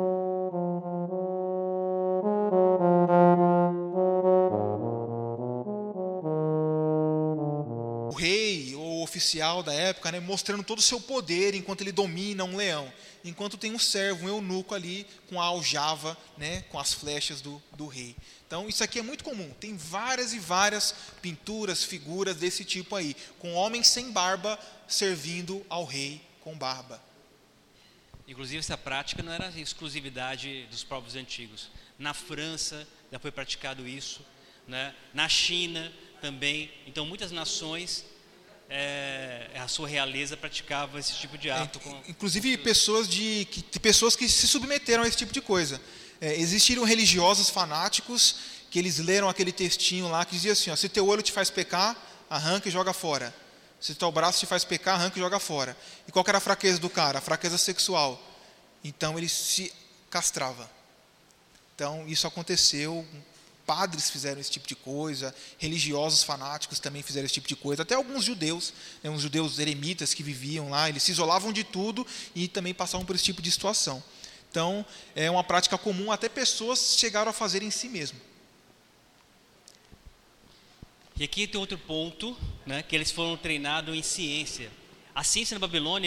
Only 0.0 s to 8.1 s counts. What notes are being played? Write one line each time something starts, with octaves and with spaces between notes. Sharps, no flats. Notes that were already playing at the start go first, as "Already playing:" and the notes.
Already playing: F#3
F3
F3
F#3
G#3
F#3
F3
F3
F3
F#3
F#3
G#2
A#2
A#2
B2
G#3
F#3
D#3
D3
A#2